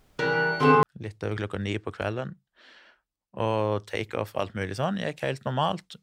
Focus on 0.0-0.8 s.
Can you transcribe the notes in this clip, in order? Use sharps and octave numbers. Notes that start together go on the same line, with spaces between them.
E3 G3 A#4 F#6
D3 B3 C4 G#4 C6 E7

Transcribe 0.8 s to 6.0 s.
Litt over klokka ni på kvelden. Og takeoff og alt mulig sånn gikk helt normalt.